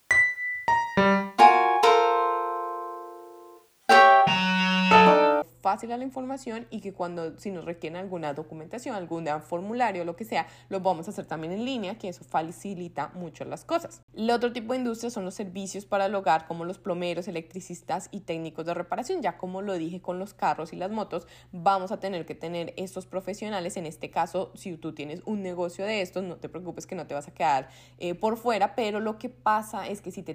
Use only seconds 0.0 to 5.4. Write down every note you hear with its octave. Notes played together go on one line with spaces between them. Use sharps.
B6
A#5
G3
F4 F#4 A#4 G#5
F4 A4 A#4 C5
G4 C#5 E5 G5
F#3 A#5
A4 D#5 F5
D4 D#4 G5